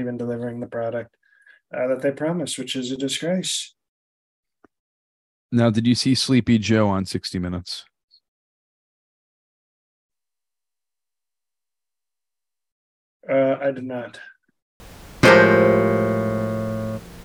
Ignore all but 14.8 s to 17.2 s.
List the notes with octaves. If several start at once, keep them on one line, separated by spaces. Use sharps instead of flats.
A2 F3 G#3 G4 A#4 C5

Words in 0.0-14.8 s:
even delivering the product uh, that they promised, which is a disgrace. Now, did you see Sleepy Joe on 60 Minutes? Uh, I did not.